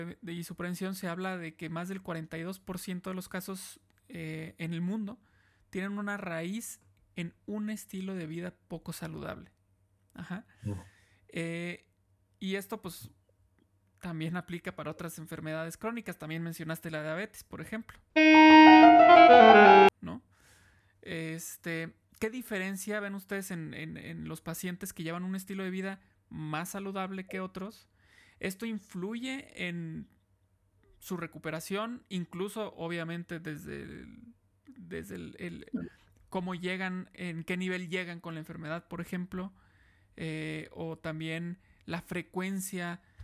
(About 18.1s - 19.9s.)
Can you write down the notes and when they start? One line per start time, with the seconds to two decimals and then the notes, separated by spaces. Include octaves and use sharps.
18.17 D#4
18.34 A#5
18.50 A#5
18.66 F#5
18.82 F5
18.99 E5
19.09 F4
19.16 E4 F5
19.29 B3
19.33 F#5
19.40 A3
19.49 G#3 G5
19.65 G3 G#5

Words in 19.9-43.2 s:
¿no? Este, ¿Qué diferencia ven ustedes en, los pacientes que llevan un estilo de vida más saludable que otros? ¿Esto influye en su recuperación, incluso obviamente desde el, desde el, cómo llegan, en qué nivel llegan con la enfermedad, por ejemplo, eh, o también la frecuencia